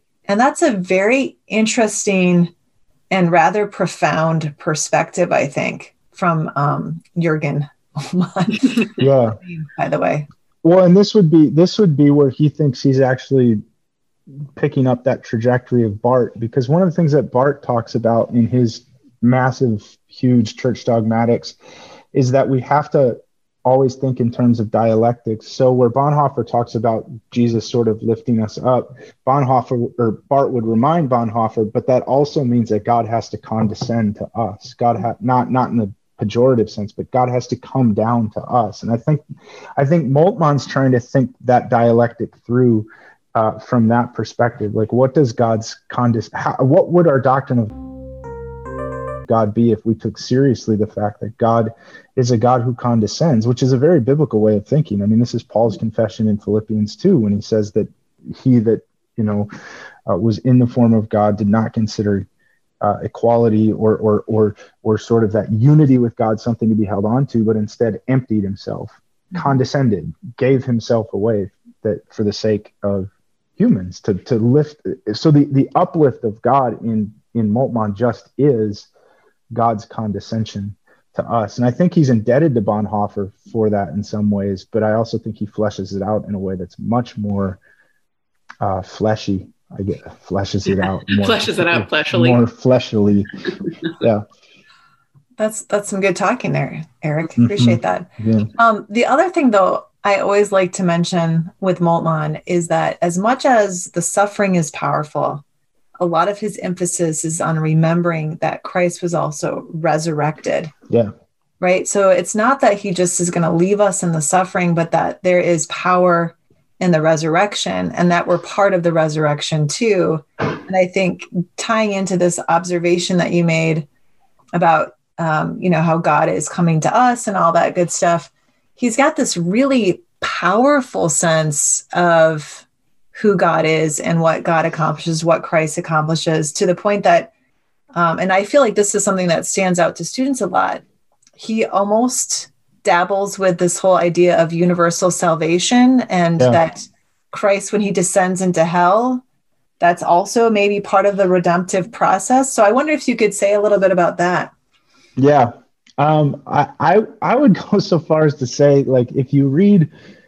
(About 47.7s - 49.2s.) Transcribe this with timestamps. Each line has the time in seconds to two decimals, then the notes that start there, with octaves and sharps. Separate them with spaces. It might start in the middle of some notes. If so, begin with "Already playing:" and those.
Already playing: C2 C4
47.82 C2
48.24 C2 A#4
48.65 C3 C5
48.78 D5
48.92 C5
49.08 D5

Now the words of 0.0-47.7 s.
And that's a very interesting and rather profound perspective, I think, from um, Jurgen. yeah. By the way. Well, and this would be this would be where he thinks he's actually picking up that trajectory of Barth, because one of the things that Barth talks about in his massive, huge church dogmatics is that we have to always think in terms of dialectics. So where Bonhoeffer talks about Jesus sort of lifting us up, Bonhoeffer or Barth would remind Bonhoeffer, but that also means that God has to condescend to us. God ha- not not in the pejorative sense, but God has to come down to us. And I think I think Moltmann's trying to think that dialectic through uh, from that perspective like what does god's condes how, what would our doctrine of